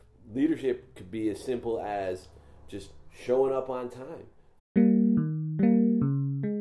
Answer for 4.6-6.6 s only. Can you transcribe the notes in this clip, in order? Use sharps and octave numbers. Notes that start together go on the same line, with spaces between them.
G3 A#3
D#3
G3 A#3
C#3
G#3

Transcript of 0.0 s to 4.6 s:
Leadership could be as simple as just showing up on time